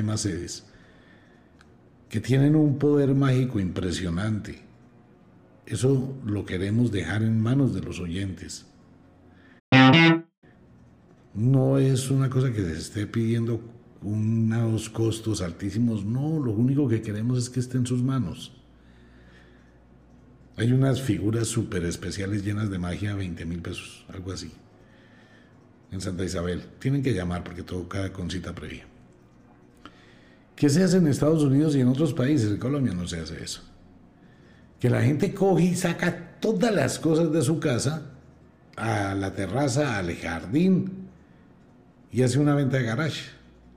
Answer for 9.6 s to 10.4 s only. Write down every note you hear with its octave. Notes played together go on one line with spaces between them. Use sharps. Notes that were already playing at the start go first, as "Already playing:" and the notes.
C3
E3